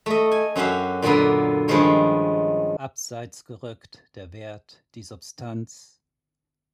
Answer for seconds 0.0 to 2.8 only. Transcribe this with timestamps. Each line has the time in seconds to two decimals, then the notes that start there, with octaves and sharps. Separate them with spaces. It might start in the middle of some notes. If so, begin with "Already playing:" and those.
0.06 A3 D#5
0.31 G#5
0.56 F#2 C#4 F#4 G4 E5 F5
1.02 A#2 D3 F#3 A#3 B3
1.68 G2 D#3 F3 G#3 C#4 C#5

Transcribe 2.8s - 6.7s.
Abseits gerückt der Wert, die Substanz.